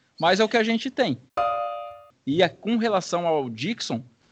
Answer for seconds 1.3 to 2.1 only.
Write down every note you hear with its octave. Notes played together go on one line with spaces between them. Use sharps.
D5 F5 D#6